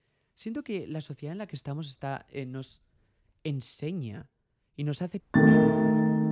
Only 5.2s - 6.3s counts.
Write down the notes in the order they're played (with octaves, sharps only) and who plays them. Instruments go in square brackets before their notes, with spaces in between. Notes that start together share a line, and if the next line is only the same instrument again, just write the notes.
[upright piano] D#3 A3 A6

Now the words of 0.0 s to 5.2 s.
Siento que la sociedad en la que estamos está, eh, nos enseña y nos hace